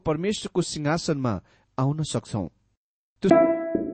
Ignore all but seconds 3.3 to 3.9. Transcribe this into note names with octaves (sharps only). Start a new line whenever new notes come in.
E4